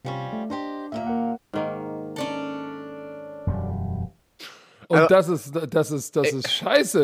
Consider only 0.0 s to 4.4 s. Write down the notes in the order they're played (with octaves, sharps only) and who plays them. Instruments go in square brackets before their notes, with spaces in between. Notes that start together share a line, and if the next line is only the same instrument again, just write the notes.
[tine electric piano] C3 [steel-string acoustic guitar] F3 G3 C#4
[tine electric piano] A3
[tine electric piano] D4 [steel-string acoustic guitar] G4 C5 D#5
[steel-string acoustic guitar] D#2 A#2 A#3 [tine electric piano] E5
[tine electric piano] A#4 F#5
[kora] G#2 D#3 A#3
[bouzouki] C#4 D4 A4
[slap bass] E1 F#2 G3